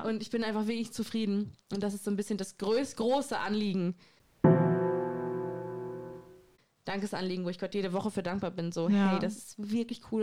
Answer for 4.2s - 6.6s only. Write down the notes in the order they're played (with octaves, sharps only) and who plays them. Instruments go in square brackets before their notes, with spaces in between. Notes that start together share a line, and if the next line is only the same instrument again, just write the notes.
[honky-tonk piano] B2 E3 F3